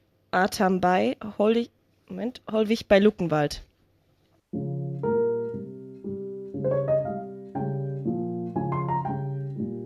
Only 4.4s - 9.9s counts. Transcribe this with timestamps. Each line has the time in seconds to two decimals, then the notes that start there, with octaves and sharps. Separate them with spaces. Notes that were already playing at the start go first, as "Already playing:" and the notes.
4.53 C#3 F3
5.03 A#2 G3 A#4
5.53 C3 G3
6.04 C3 G3
6.54 C#3 G3
6.64 C5
6.71 C#5
6.88 D#5
7.04 C3 G3 F5
7.55 C#3 G3 G5
8.05 A#2 F3
8.55 C#3 F3 G#5
8.72 C6
8.88 A#5
9.05 C#3 G3 G5
9.56 A#2 G3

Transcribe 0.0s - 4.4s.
Atam bei, Moment, Holwig bei Luckenwald.